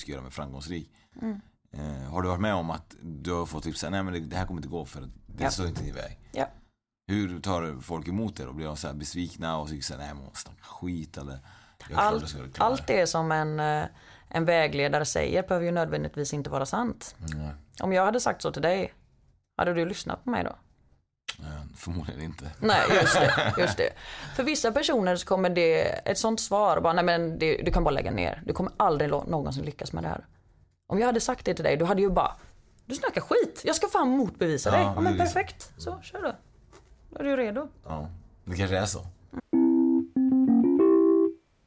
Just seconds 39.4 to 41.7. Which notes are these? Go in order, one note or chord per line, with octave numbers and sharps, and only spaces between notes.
C4 E4
C4
C4
A#3 C#4
C#4 F4
E4 G4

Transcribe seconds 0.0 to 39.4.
ska göra mig framgångsrik. Eh, har du varit med om att du har fått typ såhär, nej men det, det här kommer inte gå för det Ja. står inte i väg. Ja. Hur tar folk emot det då? Blir de så besvikna och tycker såhär, nej men snacka skit eller? Allt, allt det som en, eh, en vägledare säger behöver ju nödvändigtvis inte vara sant. Mm, Om jag hade sagt så till dig, hade du lyssnat på mig då? eh, förmodligen inte. Nej, just det, just det. För vissa personer så kommer det, ett sånt svar, bara, nej men det, du kan bara lägga ner. Du kommer aldrig någonsin lyckas med det här. Om jag hade sagt det till dig, du hade ju bara, du snackar skit, jag ska fan motbevisa Ja, dig. Ja, men perfekt, så kör du. Då är du redo. Ja, det kanske är så.